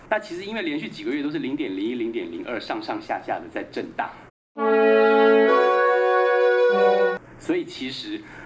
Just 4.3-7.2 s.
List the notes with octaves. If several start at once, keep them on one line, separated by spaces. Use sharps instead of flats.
A3 C#4
F#4 B4 C#5
F#3 G3 F#4